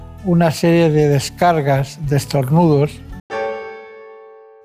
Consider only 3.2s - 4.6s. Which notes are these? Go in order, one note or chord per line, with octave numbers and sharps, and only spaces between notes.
G4 A4 C#5 G5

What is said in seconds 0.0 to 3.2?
una serie de descargas de estornudos,